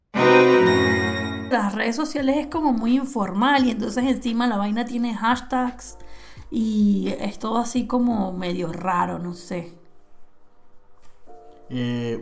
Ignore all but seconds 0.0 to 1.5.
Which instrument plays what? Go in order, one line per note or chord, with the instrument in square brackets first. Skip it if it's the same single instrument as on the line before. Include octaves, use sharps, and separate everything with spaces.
[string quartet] C3 C4 D#4 F#4 B4 A#5
F#2 A2 C#4 A#6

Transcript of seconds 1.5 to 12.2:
las redes sociales es como muy informal y entonces encima la vaina tiene hashtags y es todo así como medio raro, no sé. Eh,